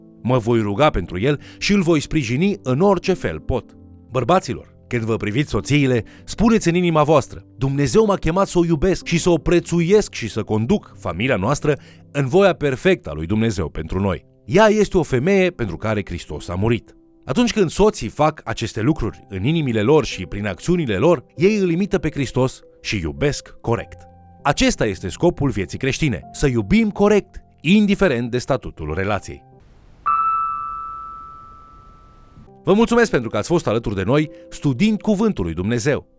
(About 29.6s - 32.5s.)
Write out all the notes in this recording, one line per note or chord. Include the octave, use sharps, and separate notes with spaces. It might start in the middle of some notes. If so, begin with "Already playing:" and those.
D6 E6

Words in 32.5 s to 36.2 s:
Vă mulțumesc pentru că ați fost alături de noi studiind Cuvântul lui Dumnezeu.